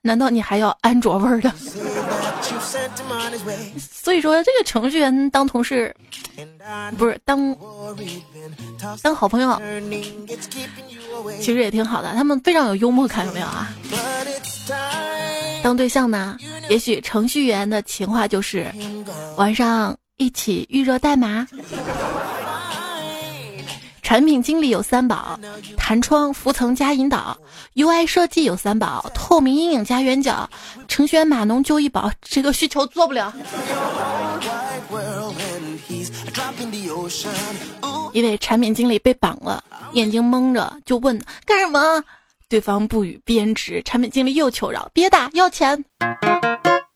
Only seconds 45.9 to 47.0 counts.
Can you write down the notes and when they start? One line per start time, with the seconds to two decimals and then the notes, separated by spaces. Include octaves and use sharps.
46.01 A#2
46.22 G#3 F4
46.43 A#3
46.65 F4 C#5